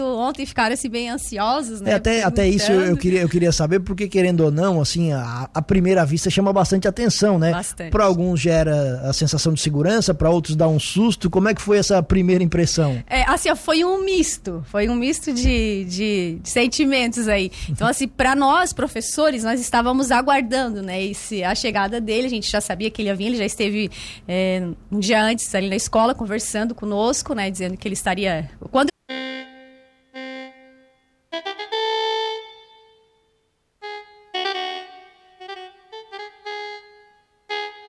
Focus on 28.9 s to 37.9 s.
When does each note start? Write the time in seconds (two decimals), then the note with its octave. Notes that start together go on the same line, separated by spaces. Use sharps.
29.09 C4
30.15 C4
31.33 E4
31.46 G4
31.59 G#4
31.72 A4
33.83 G#4
34.34 F#4
34.45 G4
34.54 F#4
35.40 F#4
35.48 G4
35.56 F#4
35.92 A4
36.12 G4
36.19 G#4
36.46 G#4
37.50 G#4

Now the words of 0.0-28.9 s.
Ontem ficaram assim bem ansiosos, né? É, até, até isso eu, queria, eu queria saber, porque querendo ou não, assim, a, a primeira vista chama bastante atenção, né? Bastante. Para alguns gera a sensação de segurança, para outros dá um susto. Como é que foi essa primeira impressão? É, assim, foi um misto, foi um misto de, de, de sentimentos aí. Então, assim, para nós, professores, nós estávamos aguardando, né, esse, a chegada dele, a gente já sabia que ele ia vir, ele já esteve é, um dia antes ali na escola conversando conosco, né, dizendo que ele estaria quando